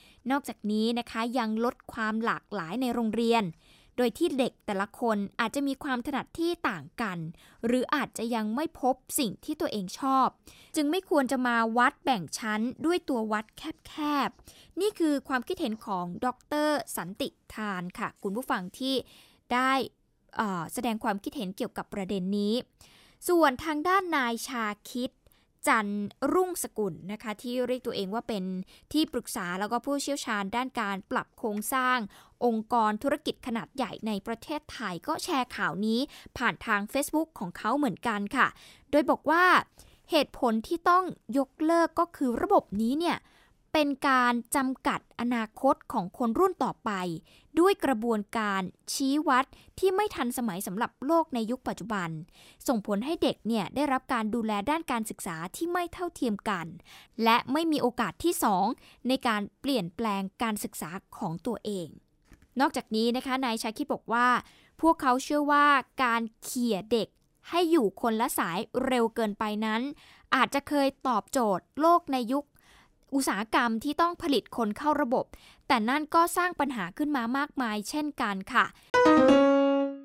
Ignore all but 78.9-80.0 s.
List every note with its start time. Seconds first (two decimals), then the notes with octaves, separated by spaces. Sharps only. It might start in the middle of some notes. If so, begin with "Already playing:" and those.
78.94 B4
79.05 D#4
79.17 C4
79.28 C#4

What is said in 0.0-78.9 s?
นอกจากนี้นะคะยังลดความหลากหลายในโรงเรียนโดยที่เด็กแต่ละคนอาจจะมีความถนัดที่ต่างกันหรืออาจจะยังไม่พบสิ่งที่ตัวเองชอบจึงไม่ควรจะมาวัดแบ่งชั้นด้วยตัววัดแคบๆ นี่คือความคิดเห็นของดร สันติทานค่ะ คุณผู้ฟังที่ได้แสดงความคิดเห็นเกี่ยวกับประเด็นนี้ส่วนทางด้านนายชาคิดจันรุ่งสกุลนะคะ ที่เรียกตัวเองว่าเป็นที่ปรึกษาแล้วก็ผู้เชี่ยวชาญด้านการปรับโครงสร้างองค์กรธุรกิจขนาดใหญ่ในประเทศไทยก็แชร์ข่าวนี้ ผ่านทาง Facebook ของเขาเหมือนกันค่ะ โดยบอกว่าเหตุผลที่ต้องยกเลิกก็คือระบบนี้เนี่ยเป็นการจำกัดอนาคตของคนรุ่นต่อไปด้วยกระบวนการชี้วัดที่ไม่ทันสมัยสำหรับโลกในยุคปัจจุบันส่งผลให้เด็กเนี่ยได้รับการดูแลด้านการศึกษาที่ไม่เท่าเทียมกันและไม่มีโอกาสที่สองในการเปลี่ยนแปลงการศึกษาของตัวเองนอกจากนี้นะคะนายชาคิดบอกว่าพวกเขาเชื่อว่าการเขี่ยเด็กให้อยู่คนละสายเร็วเกินไปนั้นอาจจะเคยตอบโจทย์โลกในยุคอุตสาหกรรมที่ต้องผลิตคนเข้าระบบแต่นั่นก็สร้างปัญหาขึ้นมามากมาย เช่นกันค่ะ